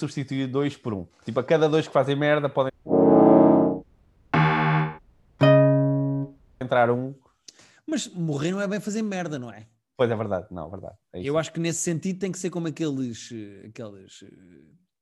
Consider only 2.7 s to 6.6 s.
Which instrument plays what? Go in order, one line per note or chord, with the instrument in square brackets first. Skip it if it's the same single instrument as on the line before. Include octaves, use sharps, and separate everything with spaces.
[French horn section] F#2 A2 D#3
[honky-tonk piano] D#2
[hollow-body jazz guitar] C#3 D#5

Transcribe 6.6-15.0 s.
entrar um. Mas morrer não é bem fazer merda, não é? Pois é verdade, não, é verdade. É Eu acho que nesse sentido tem que ser como aqueles, aqueles,